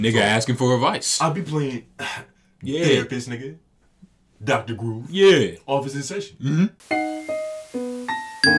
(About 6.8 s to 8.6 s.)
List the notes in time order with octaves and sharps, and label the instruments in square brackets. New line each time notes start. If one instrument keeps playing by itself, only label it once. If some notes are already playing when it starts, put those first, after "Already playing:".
[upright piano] D#4 F#5 C7
D#5
B3
A5 A#6
[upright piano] D#2 D3 [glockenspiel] G#6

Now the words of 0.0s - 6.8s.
Nigga talk. asking for advice. I be playing Yeah. therapist, nigga. Doctor Groove. Yeah. Office in session. Mhm.